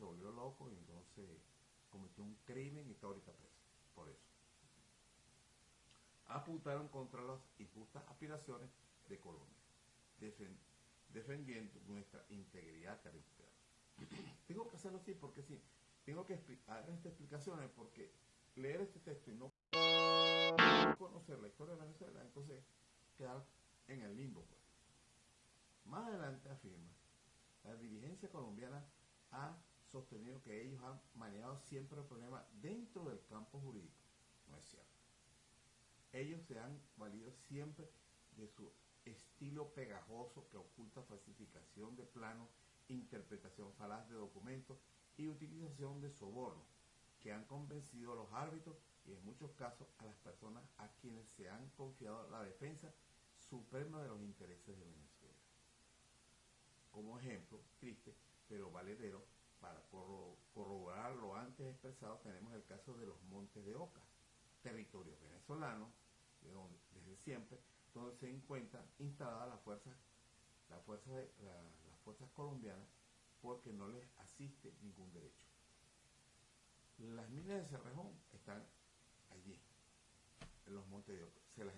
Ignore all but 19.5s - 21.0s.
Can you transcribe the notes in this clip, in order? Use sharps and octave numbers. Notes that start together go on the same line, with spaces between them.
E3 C#5
D2 D#3 F3 A3 A#3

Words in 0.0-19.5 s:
volvió loco y entonces cometió un crimen y está ahorita preso por eso. Apuntaron contra las injustas aspiraciones de Colombia, defen- defendiendo nuestra integridad territorial. tengo que hacerlo así porque sí, tengo que dar estas explicaciones porque leer este texto y no